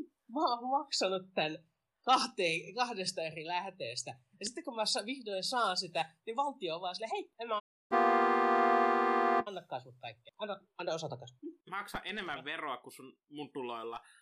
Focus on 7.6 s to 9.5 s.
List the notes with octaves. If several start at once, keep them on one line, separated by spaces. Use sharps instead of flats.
A#3 B3 F4 G4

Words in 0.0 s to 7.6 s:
Mä oon maksanut tämän kahteen, kahdesta eri lähteestä. Ja sitten kun mä vihdoin saan sitä, niin valtio on vaan silleen, hei, en mä